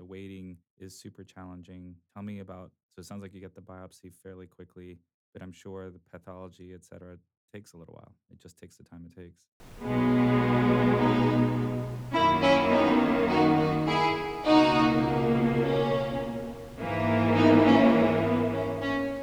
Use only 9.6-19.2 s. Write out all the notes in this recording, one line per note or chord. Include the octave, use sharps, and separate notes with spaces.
B1 B2 G#3 B3
B3 D#4
F#2 D#3 A#3 C#4 E4
C#4 E4
B3 D#4
D#4 F#4
D#4 F#4
E4 G#4
C#2 B2 A#3 D#4 F#4
C#4
G#2 E3 A#3
B3 D#4
C#4
B3
C#4
C#4